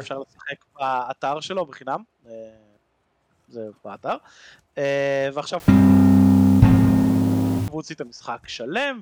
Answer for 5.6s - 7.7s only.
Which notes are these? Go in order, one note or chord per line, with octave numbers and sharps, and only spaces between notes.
G2 G3 C4
G#2 F3 C4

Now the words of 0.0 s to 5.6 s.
אפשר לשחק באתר שלו בחינם. זה באתר. ועכשיו